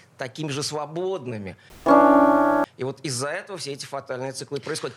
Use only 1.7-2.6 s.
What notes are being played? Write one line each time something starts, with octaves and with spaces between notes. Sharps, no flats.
E3 C#4 D4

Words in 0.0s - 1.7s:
такими же свободными.